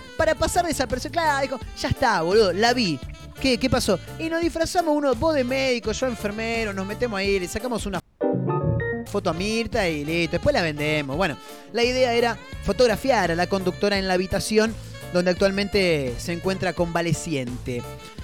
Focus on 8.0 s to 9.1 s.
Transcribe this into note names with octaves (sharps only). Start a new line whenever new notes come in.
C4 D#4 G4 A#4 B4 D5
C3 F#3
D3 F4 F#4 A5 D#6
A1 E2 A#2 D#3 C#5
A#4 A#6
A#3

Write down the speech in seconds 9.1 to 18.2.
foto a Mirta y listo, después la vendemos. Bueno, la idea era fotografiar a la conductora en la habitación donde actualmente se encuentra convaleciente.